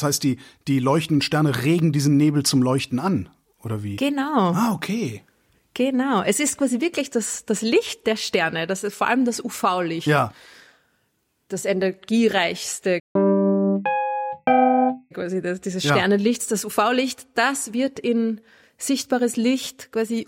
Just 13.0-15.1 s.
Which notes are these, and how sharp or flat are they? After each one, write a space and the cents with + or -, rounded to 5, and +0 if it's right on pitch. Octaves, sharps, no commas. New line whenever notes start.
G3 +0 D4 +40
C5 +0 G#5 +0
B3 +45 E5 +5 G5 +0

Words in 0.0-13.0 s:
heißt, die, die leuchtenden Sterne regen diesen Nebel zum Leuchten an, oder wie? Genau. Ah, okay. Genau. Es ist quasi wirklich das, das Licht der Sterne, das ist vor allem das UV-Licht. Ja das energiereichste,